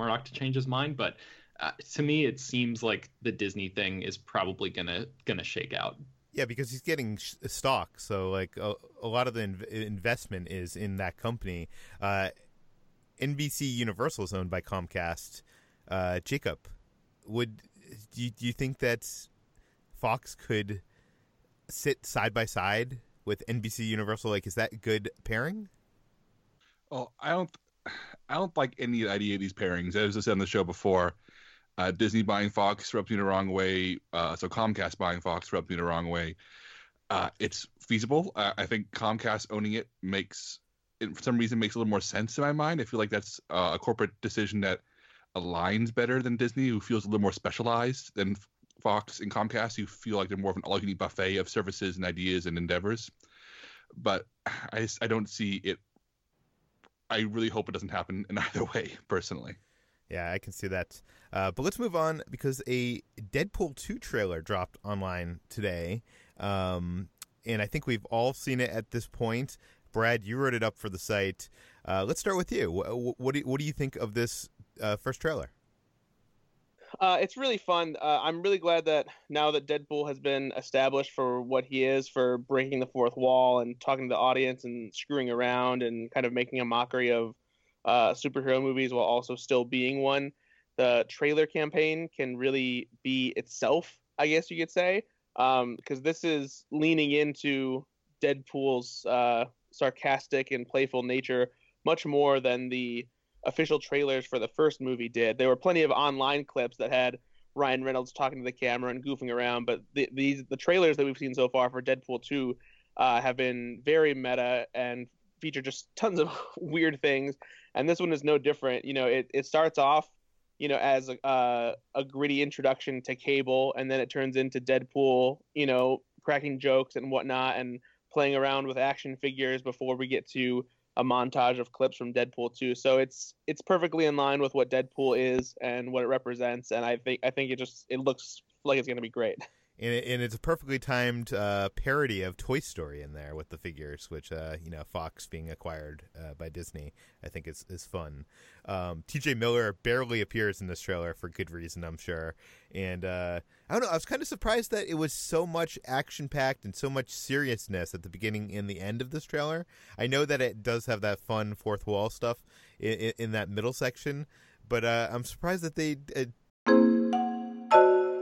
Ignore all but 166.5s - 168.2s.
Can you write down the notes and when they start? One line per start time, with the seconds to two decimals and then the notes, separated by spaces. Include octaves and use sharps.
166.67 A#3 C4 E4 G#4 C5
167.13 F#5
167.71 F#4 C5 D5 D#5 A5 E6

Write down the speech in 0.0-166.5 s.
Murdoch to change his mind, but uh, to me, it seems like the Disney thing is probably gonna gonna shake out. Yeah, because he's getting stock, so like a, a lot of the inv- investment is in that company. Uh, NBC Universal is owned by Comcast. Uh, Jacob, would do you, do you think that Fox could sit side by side with NBC Universal? Like, is that good pairing? Oh, I don't. I don't like any idea of these pairings. As I said on the show before, uh, Disney buying Fox rubbed me the wrong way. Uh, so Comcast buying Fox rubbed me the wrong way. Uh, it's feasible. I think Comcast owning it makes, it, for some reason, makes a little more sense in my mind. I feel like that's uh, a corporate decision that aligns better than Disney, who feels a little more specialized than Fox and Comcast, who feel like they're more of an all-you-can-eat buffet of services and ideas and endeavors. But I, just, I don't see it. I really hope it doesn't happen in either way, personally. Yeah, I can see that. Uh, but let's move on because a Deadpool 2 trailer dropped online today. Um, and I think we've all seen it at this point. Brad, you wrote it up for the site. Uh, let's start with you. What, what, do, what do you think of this uh, first trailer? Uh, it's really fun. Uh, I'm really glad that now that Deadpool has been established for what he is, for breaking the fourth wall and talking to the audience and screwing around and kind of making a mockery of uh, superhero movies while also still being one. The trailer campaign can really be itself, I guess you could say, because um, this is leaning into Deadpool's uh, sarcastic and playful nature much more than the official trailers for the first movie did. There were plenty of online clips that had Ryan Reynolds talking to the camera and goofing around, but the, these the trailers that we've seen so far for Deadpool 2 uh, have been very meta and feature just tons of weird things, and this one is no different. You know, it, it starts off, you know, as a, uh, a gritty introduction to Cable, and then it turns into Deadpool, you know, cracking jokes and whatnot, and playing around with action figures before we get to a montage of clips from Deadpool 2. So it's it's perfectly in line with what Deadpool is and what it represents, and I think I think it just it looks like it's going to be great. and, it, and it's a perfectly timed uh, parody of Toy Story in there with the figures, which uh, you know Fox being acquired uh, by Disney, I think is is fun. Um, T.J. Miller barely appears in this trailer for good reason, I'm sure. And uh, I don't know, I was kind of surprised that it was so much action packed and so much seriousness at the beginning and the end of this trailer. I know that it does have that fun fourth wall stuff in, in, in that middle section, but uh, I'm surprised that they uh,